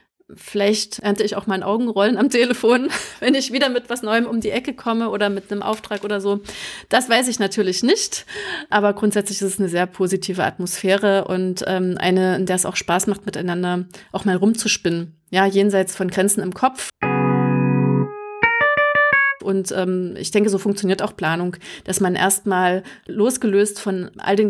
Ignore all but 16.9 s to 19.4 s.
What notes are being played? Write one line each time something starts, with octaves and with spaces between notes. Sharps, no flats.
C#3 F#3 B3 G#4
A#4
D5
D5
D5
C#5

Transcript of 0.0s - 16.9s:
Vielleicht ernte ich auch mein Augenrollen am Telefon, wenn ich wieder mit was Neuem um die Ecke komme oder mit einem Auftrag oder so. Das weiß ich natürlich nicht, aber grundsätzlich ist es eine sehr positive Atmosphäre und ähm, eine, in der es auch Spaß macht, miteinander auch mal rumzuspinnen. Ja, jenseits von Grenzen im Kopf.